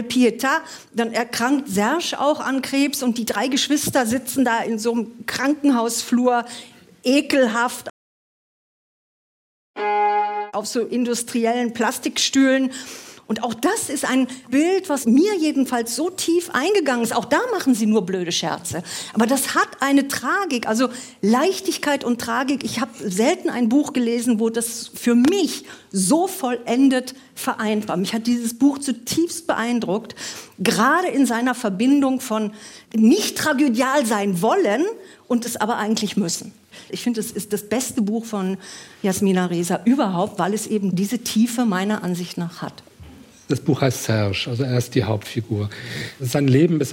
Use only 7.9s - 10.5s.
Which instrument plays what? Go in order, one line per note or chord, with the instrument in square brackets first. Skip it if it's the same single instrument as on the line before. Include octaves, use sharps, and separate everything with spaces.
[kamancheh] G#3 G#4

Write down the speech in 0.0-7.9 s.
Pietà. Dann erkrankt Serge auch an Krebs und die drei Geschwister sitzen da in so einem Krankenhausflur ekelhaft